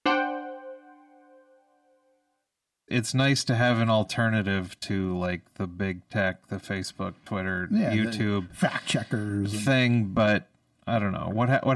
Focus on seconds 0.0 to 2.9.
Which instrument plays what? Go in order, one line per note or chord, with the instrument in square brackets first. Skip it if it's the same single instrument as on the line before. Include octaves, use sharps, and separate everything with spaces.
[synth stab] D4 C5 F#5 G5